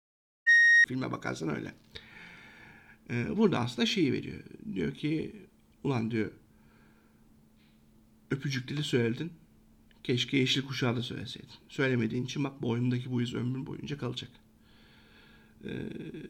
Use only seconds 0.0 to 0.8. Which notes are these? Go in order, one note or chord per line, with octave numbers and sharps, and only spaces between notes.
A#6